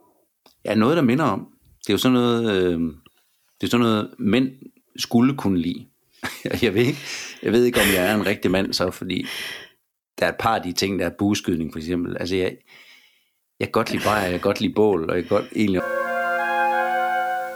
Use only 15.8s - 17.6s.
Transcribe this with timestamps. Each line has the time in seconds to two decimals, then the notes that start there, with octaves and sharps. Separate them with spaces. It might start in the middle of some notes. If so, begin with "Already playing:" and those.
Already playing: F3 A#3 F4 C5 C#5
16.05 F5
16.39 G#5
16.73 F#5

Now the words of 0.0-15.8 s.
Ja, noget, der minder om. Det er jo sådan noget, øh, det er sådan noget, mænd skulle kunne lide. jeg, ved ikke, jeg ved ikke, om jeg er en rigtig mand så, fordi der er et par af de ting, der er bueskydning for eksempel. Altså, jeg, jeg kan godt lide bare, jeg kan godt lide bål, og jeg kan godt, egentlig